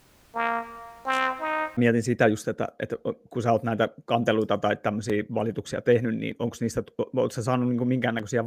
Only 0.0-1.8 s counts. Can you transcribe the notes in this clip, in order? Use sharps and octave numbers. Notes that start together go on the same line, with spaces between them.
A#3
C4
D#4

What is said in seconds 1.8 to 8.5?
mietin sitä just, että, että kun sä oot näitä kanteluita tai tämmöisiä valituksia tehnyt, niin onko niistä, oletko sä saanut niin minkäännäköisiä